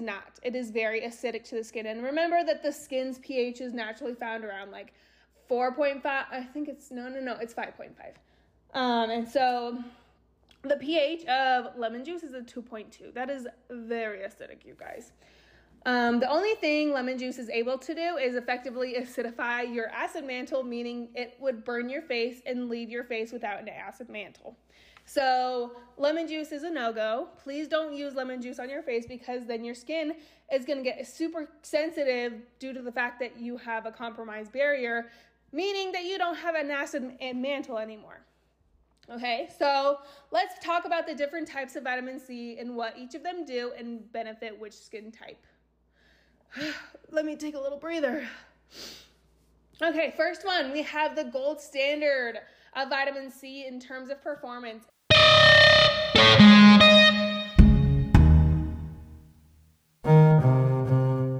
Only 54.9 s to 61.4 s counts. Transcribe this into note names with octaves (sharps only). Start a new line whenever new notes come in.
D5 D#5
A4 C#5
G#3
D#5
C#3
D#2
D#3
C3
C3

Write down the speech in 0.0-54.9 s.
not. It is very acidic to the skin. And remember that the skin's pH is naturally found around like 4.5. I think it's no, no, no, it's 5.5. Um, and so the pH of lemon juice is a 2.2. That is very acidic, you guys. Um, the only thing lemon juice is able to do is effectively acidify your acid mantle, meaning it would burn your face and leave your face without an acid mantle. So, lemon juice is a no go. Please don't use lemon juice on your face because then your skin is going to get super sensitive due to the fact that you have a compromised barrier, meaning that you don't have an acid eh, mantle anymore. Okay, so let's talk about the different types of vitamin C and what each of them do and benefit which skin type. Let me take a little breather. Okay, first one, we have the gold standard of vitamin C in terms of performance.